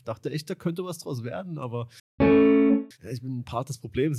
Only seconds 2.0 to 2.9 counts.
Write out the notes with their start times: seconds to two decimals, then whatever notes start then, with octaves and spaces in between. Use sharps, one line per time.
2.20 A3 C#4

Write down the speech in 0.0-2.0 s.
dachte echt, da könnte was draus werden, aber